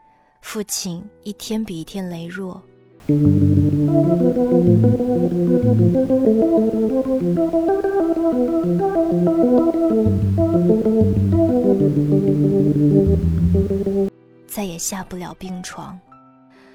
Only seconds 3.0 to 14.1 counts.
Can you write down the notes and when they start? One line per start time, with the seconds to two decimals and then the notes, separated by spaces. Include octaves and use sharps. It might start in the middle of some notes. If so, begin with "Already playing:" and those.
3.09 D3
3.25 G2
3.42 D3
3.57 D3
3.73 D3
3.88 E4
4.04 F3
4.20 B3
4.36 B3
4.52 F3
4.67 A2
4.84 B3
4.99 B3
5.15 F3
5.31 F3
5.47 B3
5.63 A2
5.79 F3
5.95 C4
6.10 C4
6.26 A3
6.42 E4
6.57 A3
6.73 A3
6.90 C4
7.05 C4
7.21 F3
7.37 E4
7.53 E4
7.68 G4
7.84 G4
8.00 E4
8.16 E4
8.32 B3
8.48 E4
8.64 F3
8.79 G4
8.95 E4
9.12 F3
9.27 E4
9.43 B3
9.58 E4
9.74 E4
9.90 A3
10.06 G2
10.22 G2
10.38 E4
10.54 F3
10.69 A3
10.85 A3
11.01 G2
11.16 G2
11.32 E4
11.49 B3
11.64 G3
11.80 D3
11.96 D3
12.12 G3
12.28 D3
12.44 G3
12.59 D3
12.76 D3
12.91 G3
13.06 E2
13.23 E2
13.38 F2
13.55 G3
13.70 G3
13.86 G3